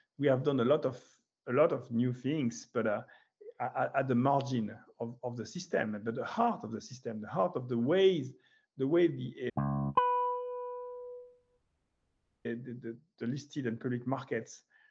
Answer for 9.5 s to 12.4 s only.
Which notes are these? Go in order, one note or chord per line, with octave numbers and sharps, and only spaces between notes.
C#2
B4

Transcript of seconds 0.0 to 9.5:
we have done a lot of a lot of new things, but uh, at, at, the margin of, of the system, but the heart of the system, the heart of the ways, the way the,